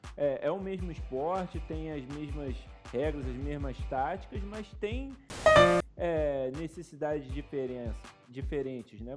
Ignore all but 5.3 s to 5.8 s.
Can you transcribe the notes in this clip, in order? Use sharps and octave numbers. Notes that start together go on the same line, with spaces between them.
D#5
F3 D5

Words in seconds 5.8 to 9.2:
é, necessidades diferentes, né?